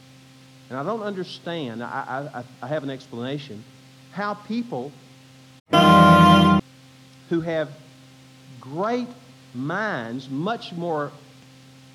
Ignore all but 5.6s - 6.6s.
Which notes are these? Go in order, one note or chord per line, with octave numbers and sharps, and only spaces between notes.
F2 D#3 E3 G3 F4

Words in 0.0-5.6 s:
And I don't understand, I, I, I have an explanation, how people